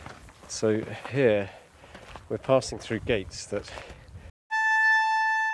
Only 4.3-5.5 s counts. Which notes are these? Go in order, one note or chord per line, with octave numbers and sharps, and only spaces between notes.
A5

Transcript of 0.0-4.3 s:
So here we're passing through gates that